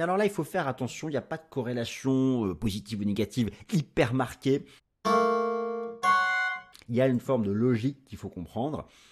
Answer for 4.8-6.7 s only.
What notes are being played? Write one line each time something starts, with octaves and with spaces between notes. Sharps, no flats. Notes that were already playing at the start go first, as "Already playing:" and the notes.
A3 A#3 E4
C#5 F#5 C6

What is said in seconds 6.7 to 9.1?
Il y a une forme de logique qu'il faut comprendre.